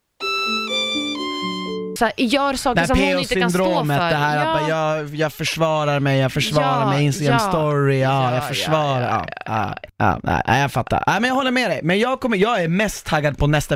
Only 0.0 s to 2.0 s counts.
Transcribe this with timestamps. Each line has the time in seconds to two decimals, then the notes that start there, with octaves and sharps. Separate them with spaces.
0.21 G4 E6
0.45 A3
0.69 C5 D6
0.94 D4
1.17 F#4 C6
1.42 F#3
1.66 A4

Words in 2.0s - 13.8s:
så här, gör saker som hon inte kan stå för. Det här att bara, ja. jag, jag försvarar mig, jag försvarar Ja, mig, Instagram ja. story, ja, Ja, jag ja, försvarar, ja, ja, ja, nej, nej, jag fattar. Nej, men jag håller med dig, men jag, kommer, jag är mest taggad på nästa